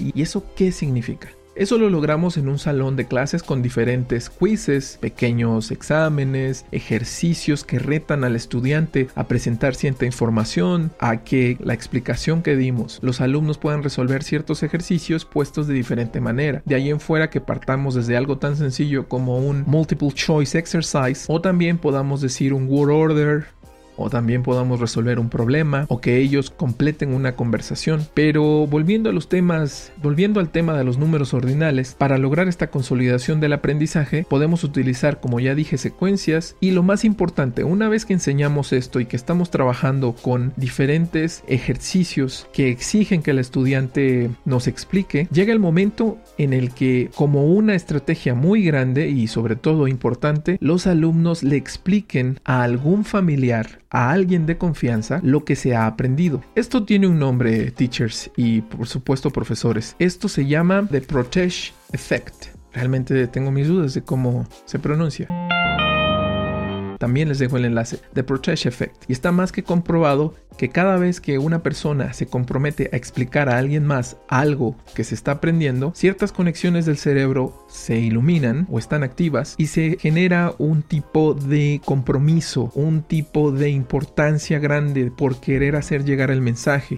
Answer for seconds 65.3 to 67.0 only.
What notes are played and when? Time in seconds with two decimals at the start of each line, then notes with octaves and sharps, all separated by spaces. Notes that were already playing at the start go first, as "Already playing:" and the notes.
Already playing: F3
65.51 F5
65.64 D2
65.79 D#5
66.07 G2
66.48 G2